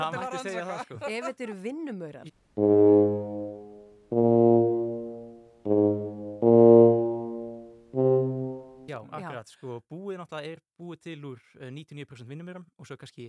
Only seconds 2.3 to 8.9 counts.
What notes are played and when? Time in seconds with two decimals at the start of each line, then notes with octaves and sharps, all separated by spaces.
2.58 G#2
4.12 A#2
5.66 G#2
6.42 A#2
7.95 C3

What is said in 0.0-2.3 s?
Það til að mætti segja það rannsaka. sko. Ef þetta eru vinnumaurar.